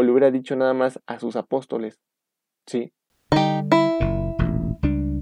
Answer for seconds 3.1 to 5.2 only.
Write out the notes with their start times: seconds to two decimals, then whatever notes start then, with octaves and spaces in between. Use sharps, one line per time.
3.32 D3 G3 D#4 G4
3.72 E4
4.00 F#1 A#2
4.39 E1 A1 A#2
4.83 C#2 G3 D4